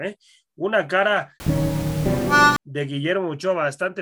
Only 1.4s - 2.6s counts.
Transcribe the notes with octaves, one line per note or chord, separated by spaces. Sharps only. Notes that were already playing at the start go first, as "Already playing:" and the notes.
D1 D#3 C#4
B2 F3 G3
D4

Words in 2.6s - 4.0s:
de Guillermo Ochoa bastante